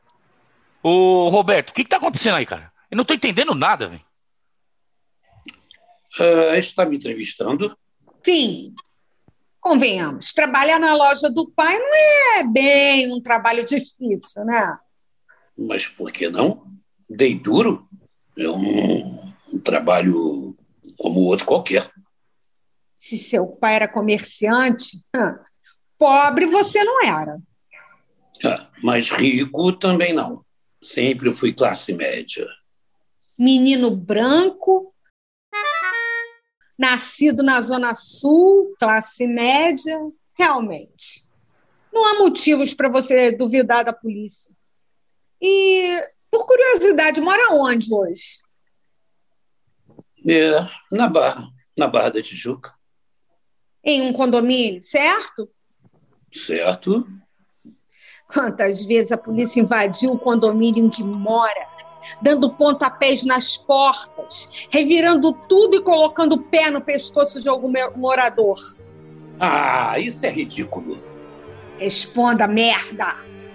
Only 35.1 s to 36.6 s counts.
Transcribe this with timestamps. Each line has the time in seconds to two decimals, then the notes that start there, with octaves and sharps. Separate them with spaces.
35.54 G#4
35.63 D5
35.73 E5
35.82 F#4
35.92 A#4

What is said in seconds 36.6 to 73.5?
nascido na Zona Sul, classe média. Realmente. Não há motivos para você duvidar da polícia. E, por curiosidade, mora onde hoje? É, na Barra, na Barra da Tijuca. Em um condomínio, certo? Certo. Quantas vezes a polícia invadiu o condomínio em que mora, dando pontapés nas portas, revirando tudo e colocando o pé no pescoço de algum morador. Ah, isso é ridículo. Responda, merda!